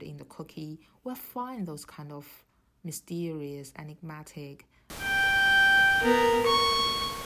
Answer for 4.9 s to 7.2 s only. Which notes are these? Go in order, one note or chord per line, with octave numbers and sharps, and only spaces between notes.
G5
B3 A#4
C#6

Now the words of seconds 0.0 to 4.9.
in the cookie will find those kind of mysterious, enigmatic